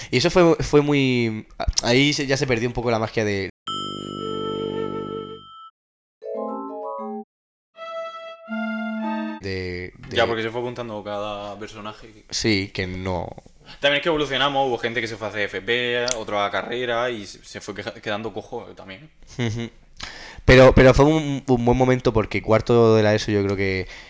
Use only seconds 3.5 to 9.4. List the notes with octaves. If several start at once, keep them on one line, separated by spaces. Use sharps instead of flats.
G1 E6 G7
A4
A4 B4 C#5 D#5 E5
A3 C4 A#4 C5 G#5 C6
C#4 G4 A5 C6 E6
A4 D#5 G#5
C#5 B5 C#6 D#6
A3 G#4 G5
E5
A3 F5
D#4 A5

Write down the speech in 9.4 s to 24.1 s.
de- de- Ya, porque se fue apuntando cada personaje. Sí, que no... También es que evolucionamos, hubo gente que se fue a hacer FP, otro a carrera y se fue quedando cojo también. Pero, pero fue un, un buen momento porque cuarto de la ESO yo creo que